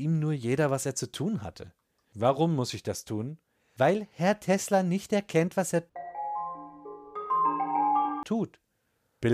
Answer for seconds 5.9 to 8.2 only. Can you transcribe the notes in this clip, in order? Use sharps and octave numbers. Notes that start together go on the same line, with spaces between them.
C5 F5
G#5
C5
C6
D4
G#4
G#4 D#6
C6
D4 A#5
G5
D4 G#5
D6
D4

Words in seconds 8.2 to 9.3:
tut. Bill